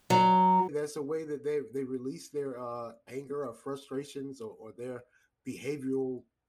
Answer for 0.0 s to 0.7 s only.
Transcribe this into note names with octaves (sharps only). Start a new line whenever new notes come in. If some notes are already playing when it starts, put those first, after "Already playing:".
F#3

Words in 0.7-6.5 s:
that's a way that they, they release their uh, anger or frustrations or, or their behavioral